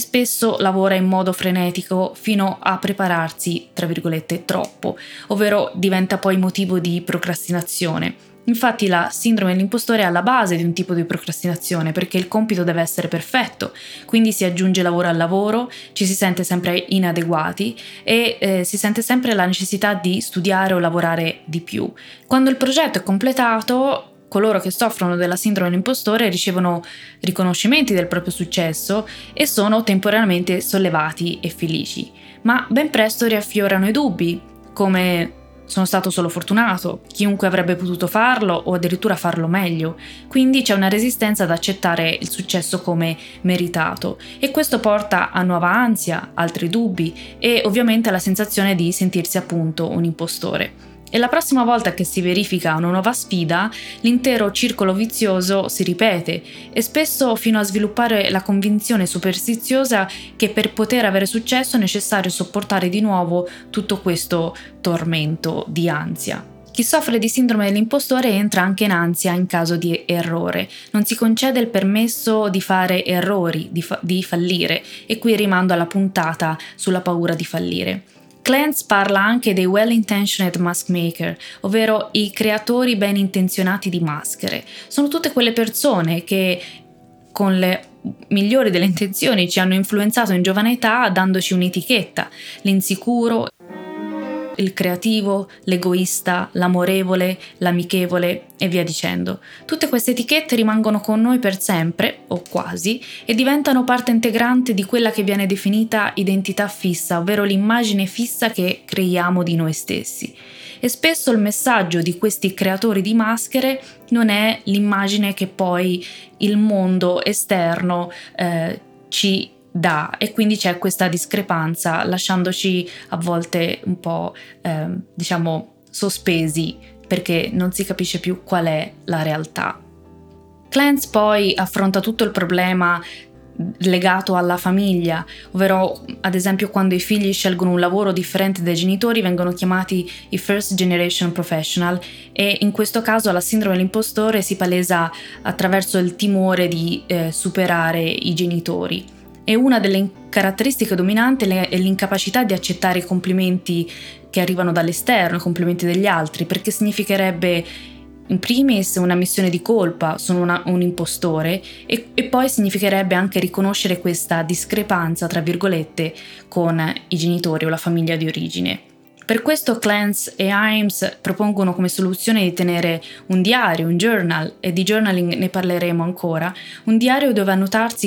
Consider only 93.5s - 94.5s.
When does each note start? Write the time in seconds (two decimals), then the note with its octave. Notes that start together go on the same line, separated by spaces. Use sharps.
93.60 F3
93.69 F#3 D#4
93.96 G#3
94.11 C#4
94.22 C4